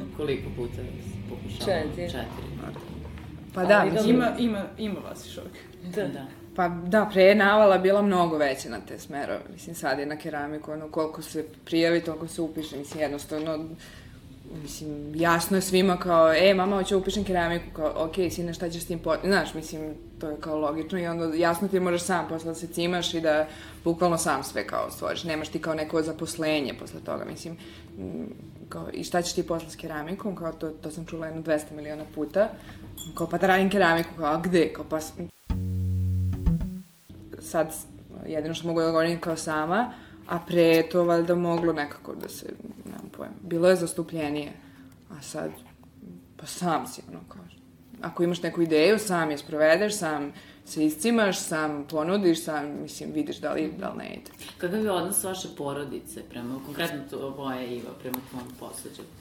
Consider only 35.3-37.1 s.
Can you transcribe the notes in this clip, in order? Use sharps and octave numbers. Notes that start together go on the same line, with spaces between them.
F#2
F#2
E3
F#3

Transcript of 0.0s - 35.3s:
koliko puta pokušala? Četiri. Četiri. Pa da, Ali, ima, ima, ima vas uvijek. Da, da. Pa da, pre je navala bila mnogo veća na te smerove. Mislim, sad je na keramiku, ono, koliko se prijavi, toliko se upiše. Mislim, jednostavno, mislim, jasno je svima kao, e, mama, hoću da upišem keramiku, kao, ok, sine, šta ćeš s tim pot... Znaš, mislim, to je kao logično i onda jasno ti možeš sam posle da se cimaš i da bukvalno sam sve kao stvoriš. Nemaš ti kao neko zaposlenje posle toga, mislim, mm, kao, i šta ćeš ti posle s keramikom, kao to, to sam čula jedno 200 miliona puta, kao pa da radim keramiku, kao a gde, kao pa